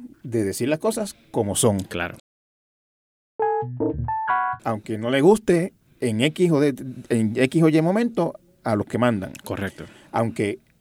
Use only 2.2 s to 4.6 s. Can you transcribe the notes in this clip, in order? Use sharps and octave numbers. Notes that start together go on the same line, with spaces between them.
A4 G#5
B2
A#2 C#4 D#4 E4 A4 A#4
D2 A#2
A5
F#5 B5 C#6 F6 F#6 G#6